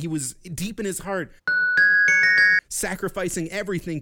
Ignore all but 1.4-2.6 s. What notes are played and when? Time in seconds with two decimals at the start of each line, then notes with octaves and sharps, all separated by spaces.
1.48 F#6
1.77 G#6
2.08 C#7
2.23 A#6
2.38 G#6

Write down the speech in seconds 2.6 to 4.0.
sacrificing everything